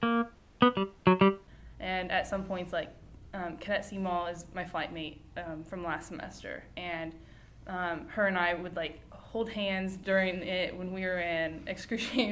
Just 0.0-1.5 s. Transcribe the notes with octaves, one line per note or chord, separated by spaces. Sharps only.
A#3
B3
G3
F#3
G3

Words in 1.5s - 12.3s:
And at some points, like um, Cadet Seymour is my flight mate um, from last semester, and um, her and I would like hold hands during it when we were in excruciating